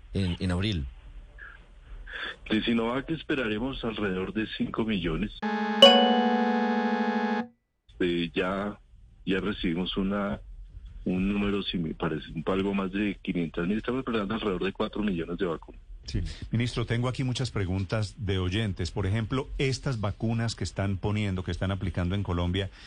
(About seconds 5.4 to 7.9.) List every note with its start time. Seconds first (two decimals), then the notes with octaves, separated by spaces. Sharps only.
5.42 G#3 A3
5.82 A#3 B4 C#5 F#5 D#7 F#7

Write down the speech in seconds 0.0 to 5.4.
en, en abril? De Sinovac esperaremos alrededor de 5 millones.